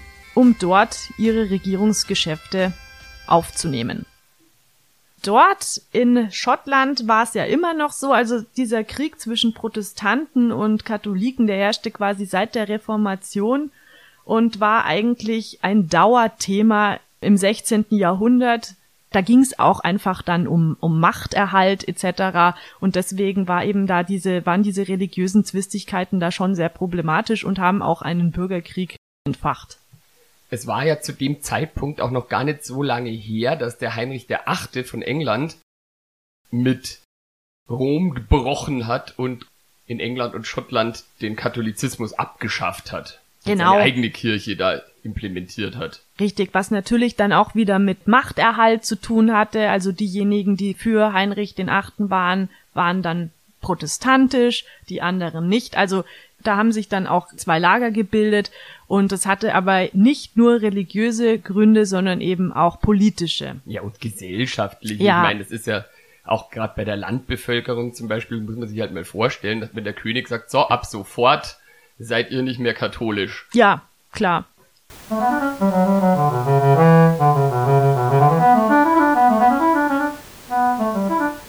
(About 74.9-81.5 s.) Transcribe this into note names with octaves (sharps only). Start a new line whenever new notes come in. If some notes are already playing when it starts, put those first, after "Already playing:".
A3
B3
D4
C#4
G3
F#3
G3
F#3
D3
B2
C#3
C#3
E3
D3
C#3
B2
C#3
C#3
B2
C#3
D3
E3
B3
A3
D4
E4
E4
D4
B3
A3
B3
C#4
E4
D4
C#4
D4
B3
A3
G3
E4
D4